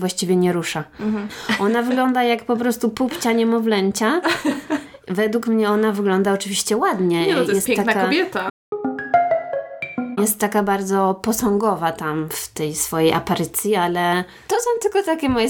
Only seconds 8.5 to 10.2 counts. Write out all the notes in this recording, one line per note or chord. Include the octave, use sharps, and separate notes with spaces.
G#4
C4
G#6
F5
E5
C#5
D7
B3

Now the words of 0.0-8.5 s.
właściwie nie rusza. Mhm. Ona wygląda jak po prostu pupcia niemowlęcia. Według mnie ona wygląda oczywiście ładnie. Nie, no to jest piękna taka, kobieta.